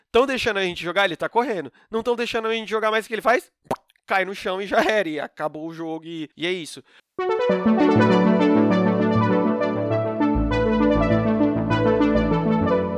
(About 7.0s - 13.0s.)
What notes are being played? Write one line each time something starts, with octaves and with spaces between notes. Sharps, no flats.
F#4
A4
B4
F#3 D5
A3
D4 F#4
A4
A2 B4
F#3 D5
A3
D4 A4
A2
F#3 D5
A3
D4
D5
A2
B4
F#3 A4
A3
D4 D5
A2
A2 E5
A3
D4 A4
A1
A2 B4
A3
B4
D4
D5
A1
E5
A2 D5
A3
D4
A1
A2 B4
A3 A4
D4
A1 D5
E3 A4
A3 A4
F#2
D5
B4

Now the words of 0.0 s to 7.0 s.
Tão deixando a gente jogar, ele tá correndo. Não tão deixando a gente jogar mais o que ele faz? Cai no chão e já era, e acabou o jogo e, e, é isso.